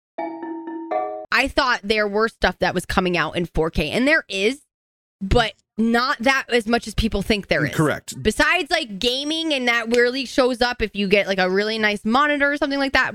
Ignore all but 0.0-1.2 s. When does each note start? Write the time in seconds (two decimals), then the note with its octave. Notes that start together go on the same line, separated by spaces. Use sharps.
0.18 E4 E5 G#5
0.43 E4
0.67 E4
0.91 G#4 D#5 F#5